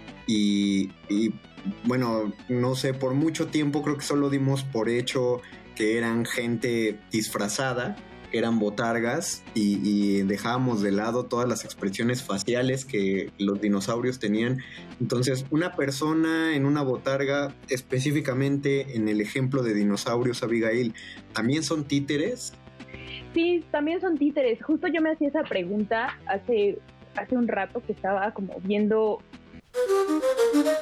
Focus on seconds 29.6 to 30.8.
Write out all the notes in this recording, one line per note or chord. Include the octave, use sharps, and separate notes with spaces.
B4
G4
D#4
C5
A#4
D4
D#5